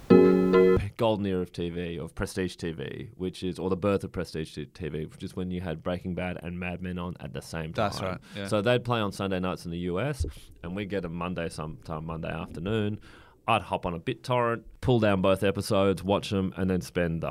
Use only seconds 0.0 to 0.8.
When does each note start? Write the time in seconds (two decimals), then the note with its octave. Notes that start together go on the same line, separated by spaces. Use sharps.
0.10 F#3 C#4 F#4 G#4 A#4
0.53 F#4 A#4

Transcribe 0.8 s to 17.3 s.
golden era of TV of prestige TV, which is or the birth of prestige TV, which is when you had Breaking Bad and Mad Men on at the same time. That's right, yeah. So they'd play on Sunday nights in the US, and we'd get a Monday sometime Monday afternoon. I'd hop on a BitTorrent, pull down both episodes, watch them, and then spend the